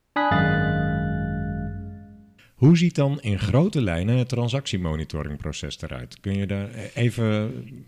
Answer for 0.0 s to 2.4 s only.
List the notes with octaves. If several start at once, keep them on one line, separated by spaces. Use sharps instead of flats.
D4 G#5 B5 D#6 F#6 B6
G#1 F#2 G#3 F5 F#6 A6